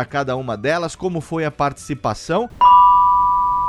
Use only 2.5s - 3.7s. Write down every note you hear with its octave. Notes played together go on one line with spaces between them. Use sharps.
B5 D6